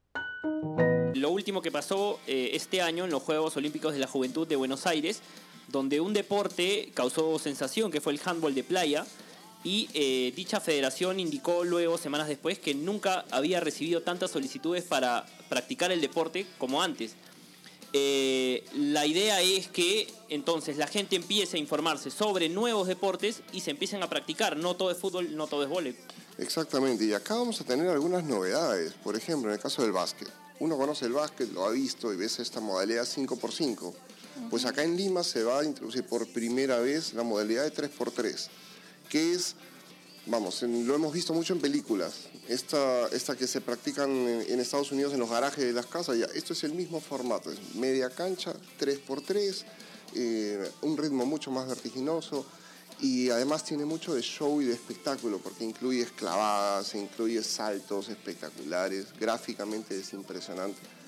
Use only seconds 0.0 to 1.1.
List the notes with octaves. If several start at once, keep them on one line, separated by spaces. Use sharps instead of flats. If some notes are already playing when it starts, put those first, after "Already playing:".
F#6
D#4
D#3
A1 B3 B4 D#5 A#6